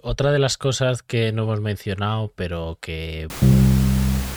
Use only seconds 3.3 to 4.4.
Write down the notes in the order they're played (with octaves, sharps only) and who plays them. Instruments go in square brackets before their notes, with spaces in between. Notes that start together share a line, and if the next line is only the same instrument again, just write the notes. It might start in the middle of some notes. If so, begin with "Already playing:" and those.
[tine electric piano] C2